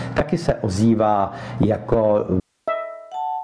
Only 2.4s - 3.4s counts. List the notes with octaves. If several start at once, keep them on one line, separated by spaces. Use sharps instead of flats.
D#5 E5
F#5 A5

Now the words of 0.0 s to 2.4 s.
taky se ozývá jako